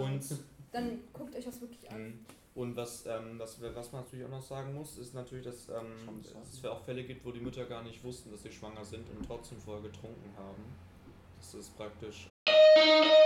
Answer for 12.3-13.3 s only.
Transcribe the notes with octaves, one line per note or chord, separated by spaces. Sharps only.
D#5
D#4
D#5